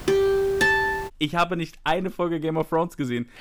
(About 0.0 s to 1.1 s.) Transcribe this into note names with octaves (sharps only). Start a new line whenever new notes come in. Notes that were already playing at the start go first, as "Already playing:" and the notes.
G4
A5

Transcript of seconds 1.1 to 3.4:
Ich habe nicht eine Folge Game of Thrones gesehen.